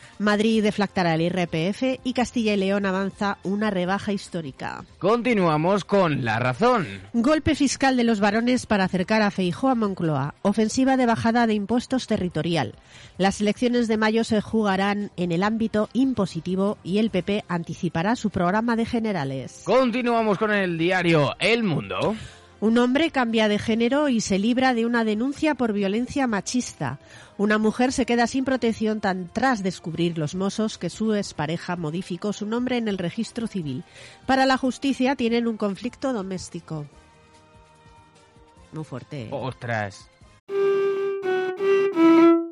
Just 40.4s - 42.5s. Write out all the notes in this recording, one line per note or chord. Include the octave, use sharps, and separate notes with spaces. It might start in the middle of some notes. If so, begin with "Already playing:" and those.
G4
F#4
G4
E4